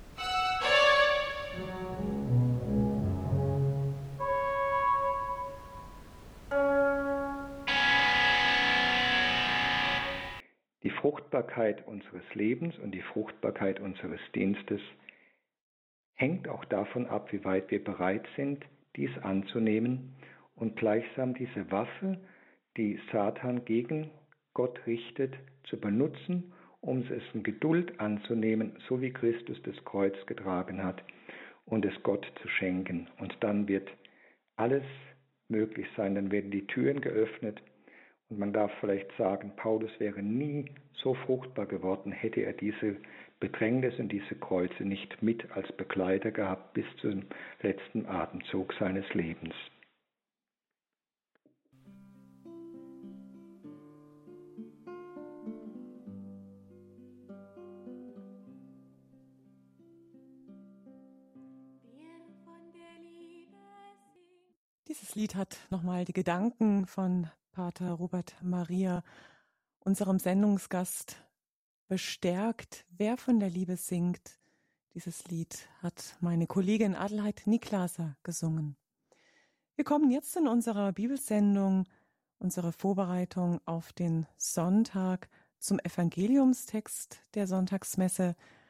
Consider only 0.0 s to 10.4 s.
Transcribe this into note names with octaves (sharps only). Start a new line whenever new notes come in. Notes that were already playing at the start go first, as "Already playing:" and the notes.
F#5 E6
C#5 D5
F#3
C#2
B2
C#2
F#2
C#3
C#5 B5
C#4
B3 C#4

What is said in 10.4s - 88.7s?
Die Fruchtbarkeit unseres Lebens und die Fruchtbarkeit unseres Dienstes hängt auch davon ab, wie weit wir bereit sind, dies anzunehmen und gleichsam diese Waffe, die Satan gegen Gott richtet, zu benutzen, um es in Geduld anzunehmen, so wie Christus das Kreuz getragen hat, und es Gott zu schenken. Und dann wird alles möglich sein, dann werden die Türen geöffnet. Und man darf vielleicht sagen, Paulus wäre nie so fruchtbar geworden, hätte er diese Bedrängnis und diese Kreuze nicht mit als Begleiter gehabt bis zum letzten Atemzug seines Lebens. Dieses Lied hat nochmal die Gedanken von Pater Robert Maria, unserem Sendungsgast, bestärkt, wer von der Liebe singt. Dieses Lied hat meine Kollegin Adelheid Niklaser gesungen. Wir kommen jetzt in unserer Bibelsendung, unsere Vorbereitung auf den Sonntag zum Evangeliumstext der Sonntagsmesse